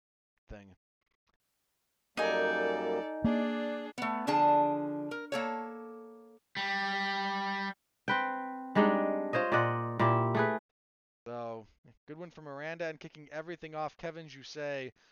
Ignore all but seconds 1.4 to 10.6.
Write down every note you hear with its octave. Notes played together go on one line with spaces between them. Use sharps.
F#2 G3 A#3 D#4 A4 D5 G#5
A#3 D4 G#4 D5
A3 B3
D3 F3 D4 G#4 A5
A#4
A#3 A4 C#5
G3
C4 B4 G5
G3 G#3 D4 D#4
F4 C5 C#5 D#5
A#2 D5 D#5 F#5
A#2 E4 G4
A3 G#4 B4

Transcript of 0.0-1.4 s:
thing.